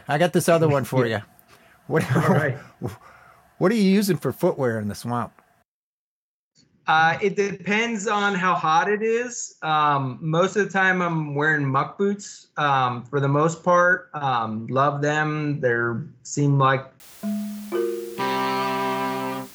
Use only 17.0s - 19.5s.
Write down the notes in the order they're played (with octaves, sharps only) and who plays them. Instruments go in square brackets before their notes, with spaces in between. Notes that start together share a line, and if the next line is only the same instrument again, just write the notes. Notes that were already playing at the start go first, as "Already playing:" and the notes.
[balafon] G#3
F4 F#4 A#4
[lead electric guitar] C3 [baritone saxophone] G3